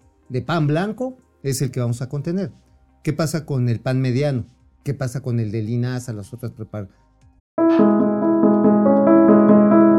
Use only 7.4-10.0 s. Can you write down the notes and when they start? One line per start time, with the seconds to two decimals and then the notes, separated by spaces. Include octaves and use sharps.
7.58 E4
7.79 G#3
8.00 G#3
8.22 E4
8.43 G#3
8.64 G#3
8.86 C#4
9.07 E4
9.28 G#3
9.49 G#3
9.71 E4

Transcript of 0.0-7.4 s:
de pan blanco es el que vamos a contener. ¿Qué pasa con el pan mediano? ¿Qué pasa con el de linaza, las otras preparaciones?